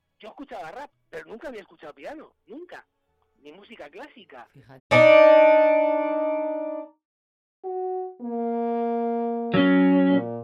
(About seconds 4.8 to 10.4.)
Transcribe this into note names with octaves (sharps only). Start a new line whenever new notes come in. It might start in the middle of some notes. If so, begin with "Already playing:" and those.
D4 D#4
F#4
A#3
F#3 C#4
A#2